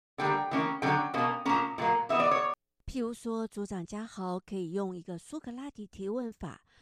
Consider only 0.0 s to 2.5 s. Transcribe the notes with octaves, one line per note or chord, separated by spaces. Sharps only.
D3 G3 A#3 G5
E3 A#3 C#4
D3 F#3 C#4 G5
B2 A#3 C#4
A#2 A#3 C#4 A#5
A#2 F#3 A#3
E3 B3 E5
D5
C#5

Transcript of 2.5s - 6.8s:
譬如说，组长家豪可以用一个苏格拉底提问法，